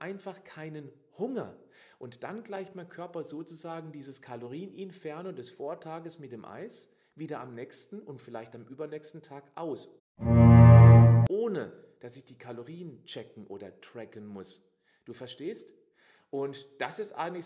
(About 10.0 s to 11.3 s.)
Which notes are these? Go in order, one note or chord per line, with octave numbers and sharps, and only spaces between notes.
E2 A#2